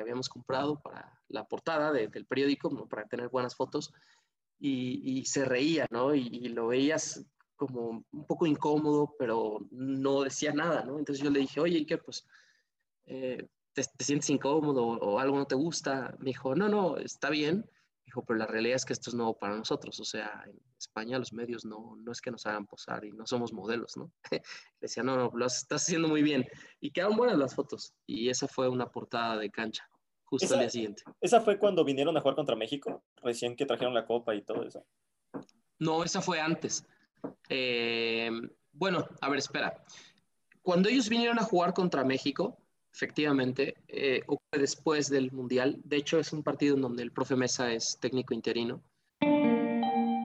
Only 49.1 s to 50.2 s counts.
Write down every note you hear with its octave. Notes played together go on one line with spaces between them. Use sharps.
D4
A#3
G5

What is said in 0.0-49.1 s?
habíamos comprado para la portada del periódico, para tener buenas fotos, y, se reía, ¿no? Y, lo veías como un poco incómodo, pero no decía nada, ¿no? Entonces yo le dije, oye, ¿qué? Pues, eh, ¿te, ¿te, sientes incómodo o algo no te gusta? Me dijo, no, no, está bien. Dijo, pero la realidad es que esto es nuevo para nosotros. O sea, en España los medios no, no es que nos hagan posar y no somos modelos, ¿no? decía, no, no, lo estás haciendo muy bien. Y quedaron buenas las fotos. Y esa fue una portada de cancha, justo al día siguiente. ¿Esa fue cuando vinieron a jugar contra México? Recién que trajeron la copa y todo eso. No, esa fue antes. Eh, bueno, a ver, espera. Cuando ellos vinieron a jugar contra México, efectivamente, eh, después del Mundial. De hecho, es un partido en donde el profe Mesa es técnico interino.